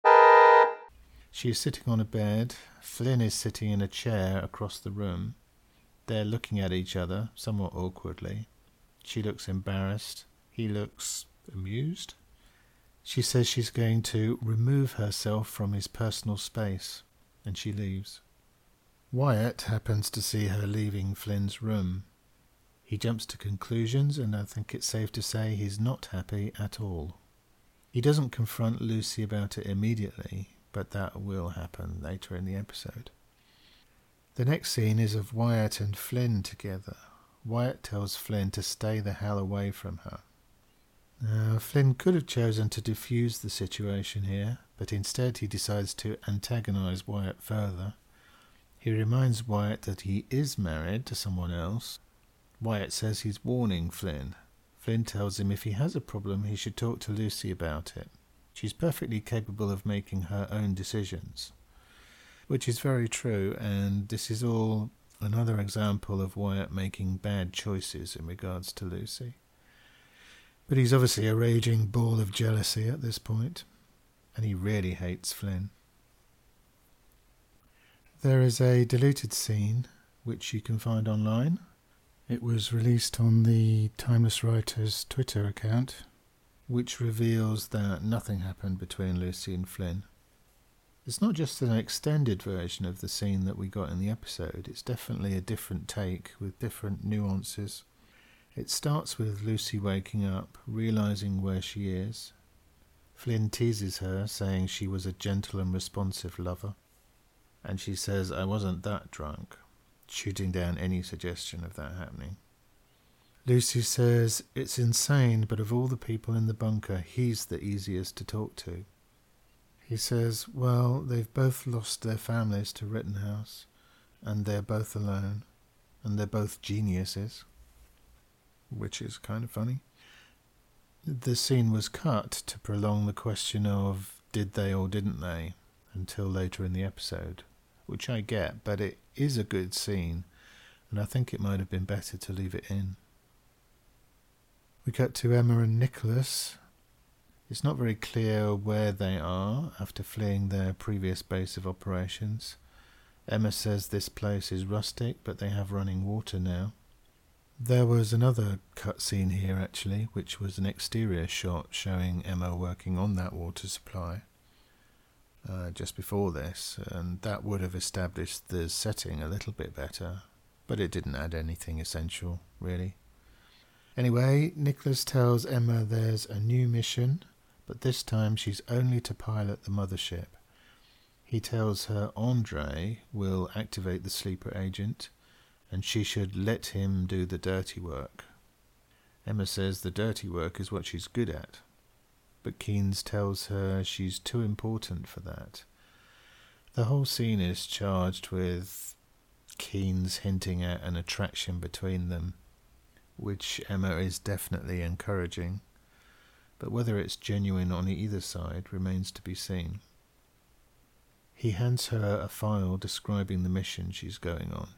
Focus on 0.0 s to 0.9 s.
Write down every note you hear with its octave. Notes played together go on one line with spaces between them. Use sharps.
G#4 A#4 B4 D#5 G5 A5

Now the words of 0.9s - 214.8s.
She is sitting on a bed. Flynn is sitting in a chair across the room. They're looking at each other somewhat awkwardly. She looks embarrassed. He looks amused. She says she's going to remove herself from his personal space and she leaves. Wyatt happens to see her leaving Flynn's room. He jumps to conclusions, and I think it's safe to say he's not happy at all. He doesn't confront Lucy about it immediately, but that will happen later in the episode. The next scene is of Wyatt and Flynn together. Wyatt tells Flynn to stay the hell away from her. Now, Flynn could have chosen to diffuse the situation here, but instead he decides to antagonize Wyatt further. He reminds Wyatt that he is married to someone else. Wyatt says he's warning Flynn. Flynn tells him if he has a problem, he should talk to Lucy about it. She's perfectly capable of making her own decisions. Which is very true, and this is all another example of Wyatt making bad choices in regards to Lucy. But he's obviously a raging ball of jealousy at this point, and he really hates Flynn. There is a deleted scene which you can find online. It was released on the Timeless Writers Twitter account, which reveals that nothing happened between Lucy and Flynn. It's not just an extended version of the scene that we got in the episode, it's definitely a different take with different nuances. It starts with Lucy waking up, realizing where she is. Flynn teases her, saying she was a gentle and responsive lover. And she says, I wasn't that drunk, shooting down any suggestion of that happening. Lucy says, It's insane, but of all the people in the bunker, he's the easiest to talk to. He says, Well, they've both lost their families to Rittenhouse, and they're both alone, and they're both geniuses. Which is kind of funny. The scene was cut to prolong the question of did they or didn't they until later in the episode, which I get, but it is a good scene, and I think it might have been better to leave it in. We cut to Emma and Nicholas, it's not very clear where they are after fleeing their previous base of operations. Emma says this place is rustic, but they have running water now. There was another cutscene here, actually, which was an exterior shot showing Emma working on that water supply uh, just before this, and that would have established the setting a little bit better, but it didn't add anything essential, really. Anyway, Nicholas tells Emma there's a new mission but this time she's only to pilot the mothership. He tells her Andre will activate the sleeper agent, and she should let him do the dirty work. Emma says the dirty work is what she's good at, but Keynes tells her she's too important for that. The whole scene is charged with Keynes hinting at an attraction between them, which Emma is definitely encouraging but whether it's genuine on either side remains to be seen. He hands her a file describing the mission she's going on.